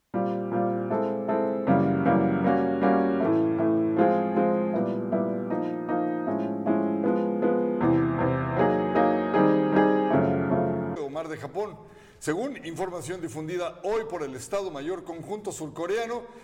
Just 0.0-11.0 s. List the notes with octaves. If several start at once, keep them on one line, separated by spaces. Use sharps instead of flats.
A#2 G3 C4 F4
A#2 G3 C4 F4
G#3 C4 E4 A4
G#3 C4 E4 A4
F#2 C#3 E3 G3 A#3
F#2 C#3 E3 G3 A#3
G3 A#3 C#4 F#4
G3 A#3 C#4 F#4
A2 E3 A3
A2 E3 A3
F3 G#3 C4 F4 G#4
F3 G#3 C4 F4 G#4
A#2 G3 B3 E4
A#2 G3 B3 E4
F3 A#3 D#4
F3 A#3 D#4
A2 F3 G#3 C#4 E4
A2 F3 G#3 C#4 E4
F3 G#3 B3
F3 G#3 B3
E2 C3 E3
E2 C3 E3
F#3 A#3 D#4 G#4
F#3 A#3 D#4 G#4
D#3 G3 C4 D#4 G#4
D#3 G3 C4 D#4 G#4
F#2 C#3 F3 A3
F#2 C#3 F3 A3